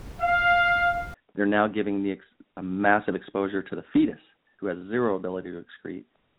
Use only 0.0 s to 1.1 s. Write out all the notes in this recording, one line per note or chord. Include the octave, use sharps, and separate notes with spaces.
F5